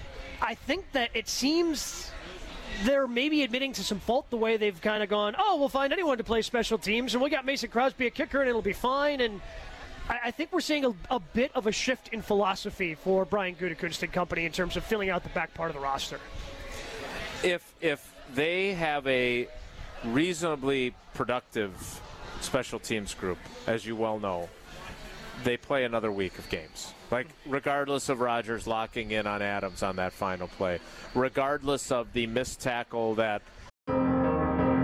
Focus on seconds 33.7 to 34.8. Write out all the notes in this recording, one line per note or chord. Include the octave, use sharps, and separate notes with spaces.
F1 C4
D#2
D#3
F1
F1 C4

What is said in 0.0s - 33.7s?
I think that it seems they're maybe admitting to some fault the way they've kind of gone, oh, we'll find anyone to play special teams, and we got Mason Crosby a kicker, and it'll be fine. And I, I think we're seeing a, a bit of a shift in philosophy for Brian Gutekunst and company in terms of filling out the back part of the roster. if if they have a reasonably productive special teams group, as you well know, they play another week of games. Like regardless of Rodgers locking in on Adams on that final play, regardless of the missed tackle that